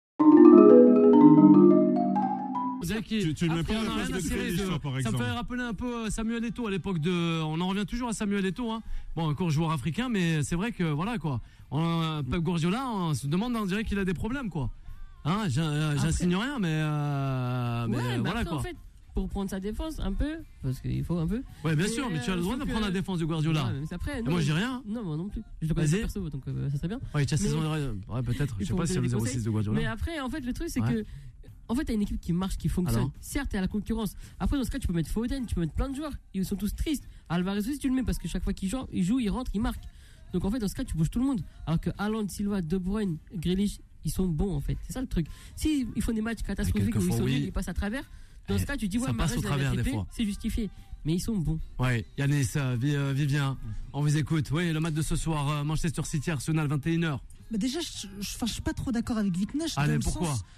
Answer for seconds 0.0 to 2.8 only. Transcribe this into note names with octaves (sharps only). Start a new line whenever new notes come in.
D4 D#4
F4
B3
F4
G#3
G#4
B3 B4
G#3
G#4
B3
D4
D#3 D#4
G3 D4
G3 F4
B3 D#5
B3
F5
G3
G#5
C4 G5
C4 G#5
C4 B5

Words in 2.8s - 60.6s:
dirait qu'il. Tu- tu le mets Après, pas la a place rien à de toi, par Ça me fait rappeler un peu euh, Samuel Eto'o à l'époque de. On en revient toujours à Samuel Eto'o. Hein. Bon, encore joueur africain, mais c'est vrai que voilà quoi. On, Pep Guardiola, on se demande, on dirait qu'il a des problèmes quoi. Hein, euh, J'insigne rien, mais, euh, mais ouais, mais voilà après, quoi. en fait, pour prendre sa défense un peu, parce qu'il faut un peu. ouais, bien sûr, mais tu as le euh, droit de prendre la défense de Guardiola. Ouais, mais c'est après, Et non, moi, je dis rien. Non, moi non plus. Je le connais pas perso, donc euh, ça serait bien. Ouais, Mais- saison. Ouais, peut-être. Je sais pas si c'est le donner des 06 de Guardiola. Mais après, en fait, le truc, c'est Ouais. que. En fait, t'as une équipe qui marche, qui fonctionne. Alors Certes, t'es à la concurrence. Après, dans ce cas, tu peux mettre Foden, tu peux mettre plein de joueurs. Ils sont tous tristes. Alvarez aussi, tu le mets parce que chaque fois qu'il joue, il joue, il rentre, il marque. Donc en fait, dans ce cas, tu bouges tout le monde. Alors que Haaland, Silva, De Bruyne, Grealish, ils sont bons en fait. C'est ça le truc. Si ils font des matchs catastrophiques où ils sont oui. nuls, ils passent à travers. Dans ce cas, tu dis ouais, ça passe au travers, des fois. c'est justifié. Mais ils sont bons. Ouais, Yanis, euh, euh, Vivien, on vous écoute. Oui, le match de ce soir, euh, Manchester City, Arsenal, 21h. Bah déjà, je, je suis pas trop d'accord avec Vitnach Allez, dans le pourquoi sens